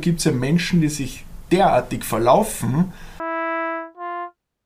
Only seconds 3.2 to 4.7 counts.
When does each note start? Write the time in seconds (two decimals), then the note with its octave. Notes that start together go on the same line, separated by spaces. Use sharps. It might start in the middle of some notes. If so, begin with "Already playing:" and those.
Already playing: E4
3.97 F4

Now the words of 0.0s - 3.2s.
gibt es ja Menschen, die sich derartig verlaufen